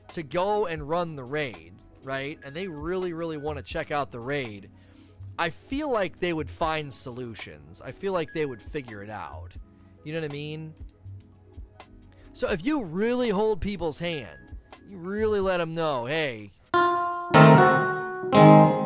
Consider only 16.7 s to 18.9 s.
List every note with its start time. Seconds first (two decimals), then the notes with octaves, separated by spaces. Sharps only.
16.74 F4
17.34 D#3 A3 C4 D#4 A4 A#4
17.58 F#4
18.33 D#3 G#3 C4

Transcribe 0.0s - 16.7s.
to go and run the raid, right, and they really really want to check out the raid, I feel like they would find solutions. I feel like they would figure it out. You know what I mean? So if you really hold people's hand you really let them know, hey,